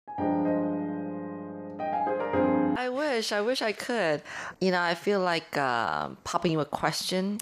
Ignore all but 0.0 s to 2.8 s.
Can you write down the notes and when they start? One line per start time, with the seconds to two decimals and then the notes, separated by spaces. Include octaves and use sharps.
0.08 G#5
0.18 G2 F3 G#3 D4 G5 A#5
0.45 C5 D#5
1.79 D#5 G5
1.92 F5 G#5
2.06 G#4 C5
2.19 A#4 D5
2.33 G2 F3 C4 G#4 C5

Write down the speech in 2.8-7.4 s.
I wish. I wish I could. You know, I feel like um, popping you a question.